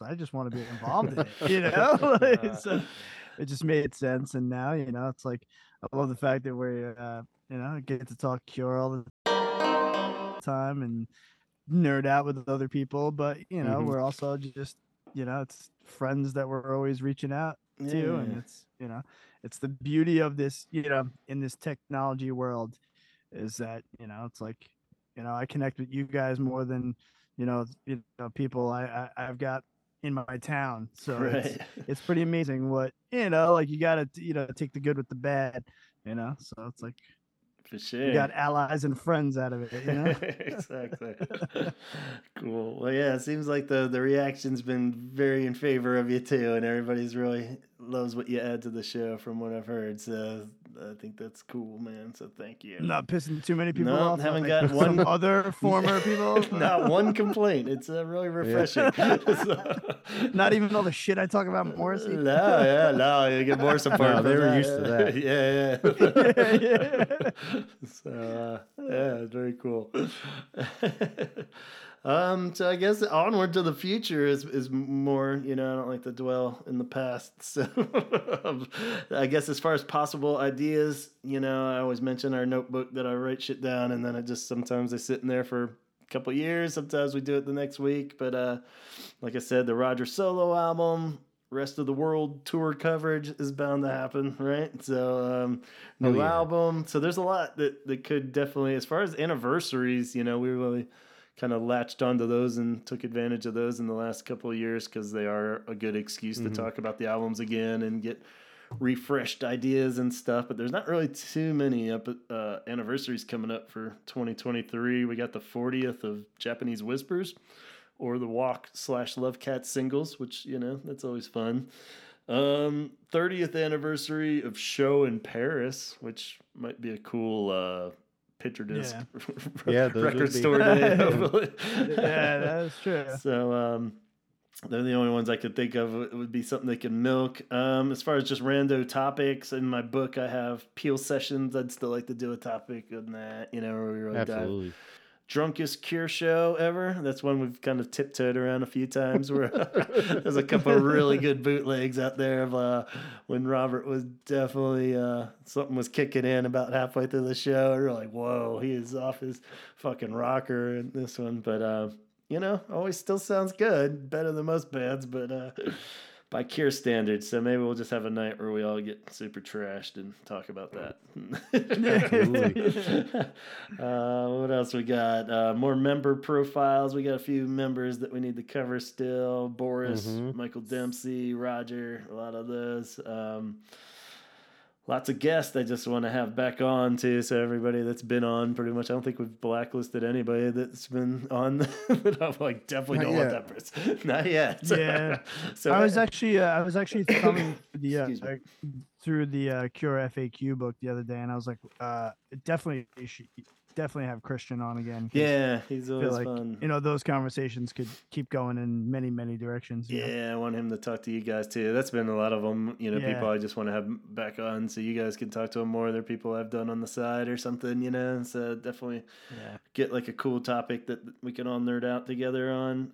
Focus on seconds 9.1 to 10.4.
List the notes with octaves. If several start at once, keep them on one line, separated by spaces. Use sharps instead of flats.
G3 A#4
C4 D#4
G3